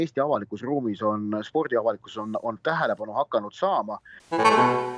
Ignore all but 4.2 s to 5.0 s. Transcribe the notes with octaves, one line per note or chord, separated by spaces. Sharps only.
E3
A2
A3
G#3
B2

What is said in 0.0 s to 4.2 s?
Eesti avalikus ruumis on, spordiavalikkus on, on tähelepanu hakanud saama.